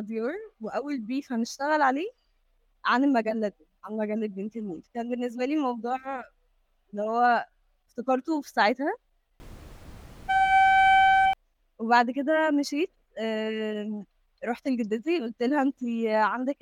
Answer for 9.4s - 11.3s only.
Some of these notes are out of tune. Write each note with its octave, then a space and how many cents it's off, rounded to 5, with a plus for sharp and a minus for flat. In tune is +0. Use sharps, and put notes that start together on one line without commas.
G5 -30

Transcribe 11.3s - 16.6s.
وبعد كده مشيت رحت لجدتي قلت لها انت عندك